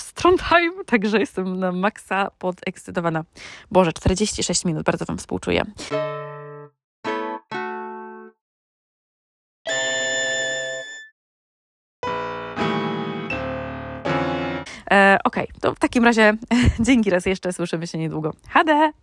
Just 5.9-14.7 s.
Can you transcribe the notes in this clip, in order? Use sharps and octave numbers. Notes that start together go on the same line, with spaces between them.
D3 A4 D#5
A3 B3 E4 A4 C#5
A3 F#4
C5 E5 A6
A#1 B4
A#2 D#3 E3 G3 A3
D1 C4 E7
F2 D3 E3 F3 C#4